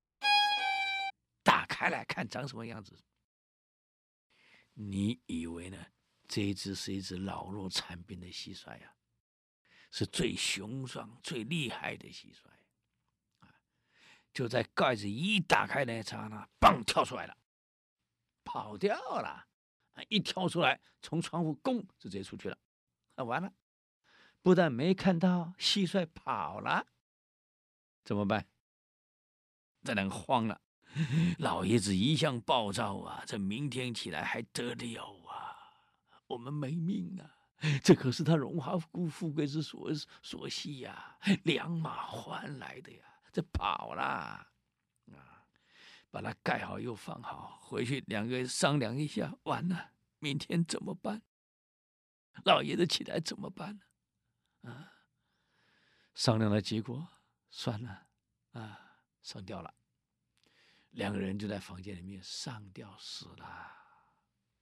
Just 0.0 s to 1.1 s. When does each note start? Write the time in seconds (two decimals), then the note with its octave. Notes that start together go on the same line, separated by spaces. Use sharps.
0.22 G#5
0.59 G5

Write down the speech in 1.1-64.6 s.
打开来看长什么样子。你以为呢？这一只是一只老弱残兵的蟋蟀呀，是最雄壮、最厉害的蟋蟀啊！就在盖子一打开那一刹那，嘣，跳出来了，跑掉了。一跳出来，从窗户咣就直接出去了。啊，完了！不但没看到蟋蟀跑了，怎么办？这人慌了。老爷子一向暴躁啊，这明天起来还得了啊？我们没命了。这可是他荣华富富贵之所所系呀，两马换来的呀，这跑了啊！把它盖好又放好，回去两个人商量一下，完了，明天怎么办？老爷子起来怎么办呢？啊，商量的结果，算了，啊，上吊了。两个人就在房间里面上吊死了。